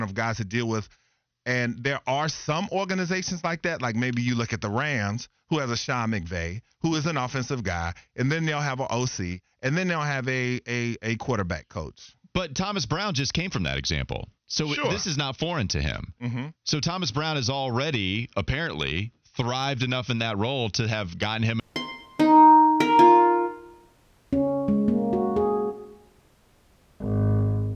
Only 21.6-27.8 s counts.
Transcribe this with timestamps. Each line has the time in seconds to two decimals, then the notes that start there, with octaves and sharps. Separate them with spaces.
21.76 C6
22.19 D#4
22.80 A#4
22.99 F4
24.33 C#4
24.68 G#3
24.88 A#3
25.13 F#4
25.36 G#4
27.00 G#1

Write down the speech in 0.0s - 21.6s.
of guys to deal with. And there are some organizations like that, like maybe you look at the Rams, who has a Sean McVay, who is an offensive guy, and then they'll have an OC, and then they'll have a a, a quarterback coach. But Thomas Brown just came from that example. So Sure. this is not foreign to him. Mm-hmm. So Thomas Brown is already apparently thrived enough in that role to have gotten him